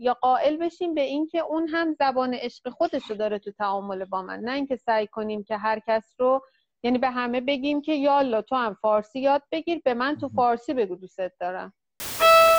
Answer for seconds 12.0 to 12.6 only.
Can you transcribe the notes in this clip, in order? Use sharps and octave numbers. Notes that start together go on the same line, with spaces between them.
E5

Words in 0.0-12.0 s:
یا قائل بشیم به اینکه اون هم زبان عشق خودش رو داره تو تعامل با من. نه اینکه سعی کنیم که هر کس رو یعنی به همه بگیم که یالا تو هم فارسی یاد بگیر به من تو فارسی بگو دوست دارم.